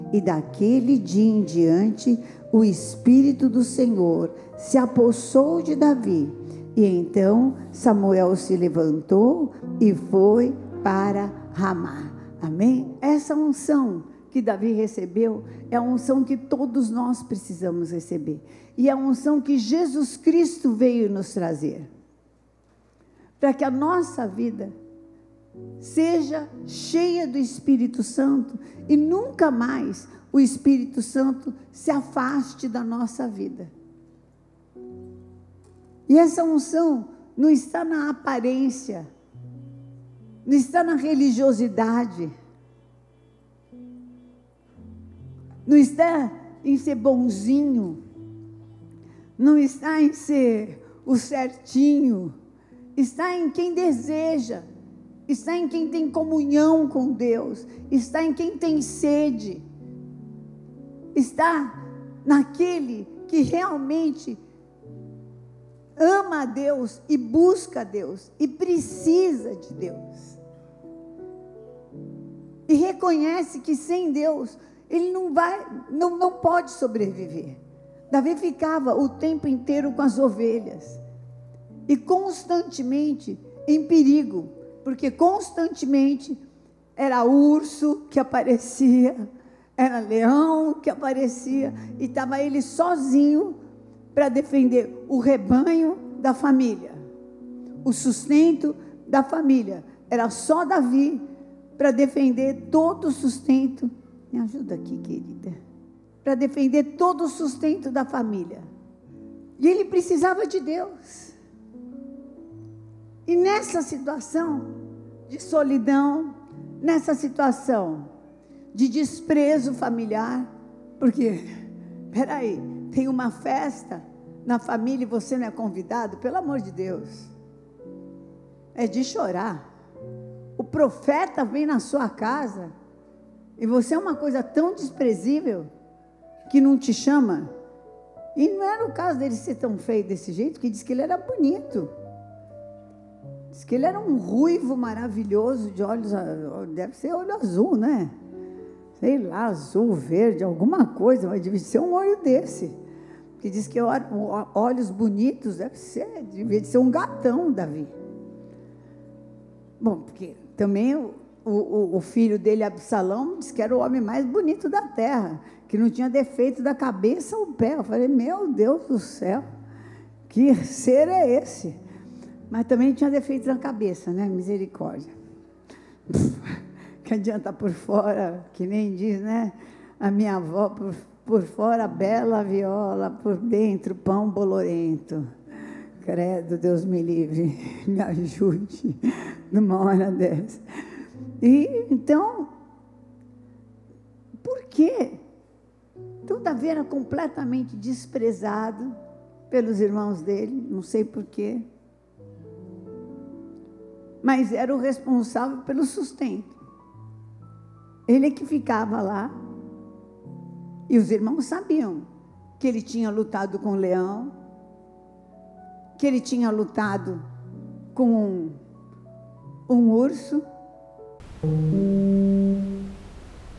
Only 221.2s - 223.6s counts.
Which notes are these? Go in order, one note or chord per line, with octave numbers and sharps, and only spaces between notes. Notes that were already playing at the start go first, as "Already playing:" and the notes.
D#3
G3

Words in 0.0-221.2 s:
E daquele dia em diante, o Espírito do Senhor se apossou de Davi. E então Samuel se levantou e foi para Ramá. Amém? Essa unção que Davi recebeu é a unção que todos nós precisamos receber. E é a unção que Jesus Cristo veio nos trazer para que a nossa vida seja cheia do Espírito Santo e nunca mais o Espírito Santo se afaste da nossa vida. E essa unção não está na aparência, não está na religiosidade, não está em ser bonzinho, não está em ser o certinho está em quem deseja, está em quem tem comunhão com Deus, está em quem tem sede, está naquele que realmente ama a Deus e busca a Deus e precisa de Deus. E reconhece que sem Deus ele não vai, não, não pode sobreviver. Davi ficava o tempo inteiro com as ovelhas e constantemente em perigo, porque constantemente era urso que aparecia, era leão que aparecia, e estava ele sozinho para defender o rebanho da família, o sustento da família. Era só Davi para defender todo o sustento. Me ajuda aqui, querida. Para defender todo o sustento da família. E ele precisava de Deus. E nessa situação de solidão, nessa situação de desprezo familiar, porque, peraí, tem uma festa na família e você não é convidado, pelo amor de Deus, é de chorar. O profeta vem na sua casa e você é uma coisa tão desprezível que não te chama. E não era o caso dele ser tão feio desse jeito, que diz que ele era bonito. Diz que ele era um ruivo maravilhoso, de olhos, deve ser olho azul, né? Sei lá, azul, verde, alguma coisa, mas deve ser um olho desse. Que diz que olhos bonitos, deve ser, deve ser um gatão, Davi. Bom, porque também o, o, o filho dele, Absalão, disse que era o homem mais bonito da terra, que não tinha defeito da cabeça ao pé. Eu falei, meu Deus do céu, que ser é esse? Mas também tinha defeito na cabeça, né? Misericórdia. Que adianta por fora, que nem diz, né? A minha avó, por, por fora, bela viola, por dentro, pão bolorento. Credo, Deus me livre, me ajude numa hora dessa. E então, por quê? Todavia era completamente desprezado pelos irmãos dele, não sei porquê mas era o responsável pelo sustento. Ele é que ficava lá. E os irmãos sabiam que ele tinha lutado com o leão, que ele tinha lutado com um, um urso.